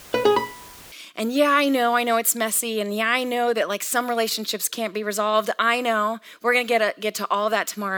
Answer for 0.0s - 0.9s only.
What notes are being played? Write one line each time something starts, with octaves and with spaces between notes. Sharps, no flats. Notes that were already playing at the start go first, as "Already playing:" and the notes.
B4
G#4
B5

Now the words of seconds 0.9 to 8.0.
And yeah, I know, I know it's messy. And yeah, I know that like some relationships can't be resolved. I know. We're going to get, get to all that tomorrow.